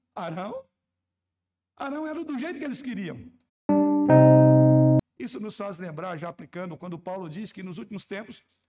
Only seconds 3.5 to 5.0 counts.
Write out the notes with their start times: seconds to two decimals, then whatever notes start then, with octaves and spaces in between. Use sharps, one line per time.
3.69 G3 D4
4.09 C3 C4 D#4